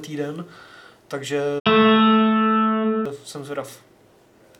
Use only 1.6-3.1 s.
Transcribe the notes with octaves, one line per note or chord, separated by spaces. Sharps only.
A3